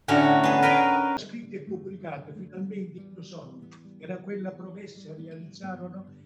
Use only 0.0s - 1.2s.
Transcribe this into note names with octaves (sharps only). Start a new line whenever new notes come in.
A2 D3 C#4 F#4 A#5
B3 G#4
A#4 B4 D#5 G5 A#5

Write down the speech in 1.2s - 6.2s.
scritto e pubblicato, finalmente il mio sogno era quella promessa realizzarono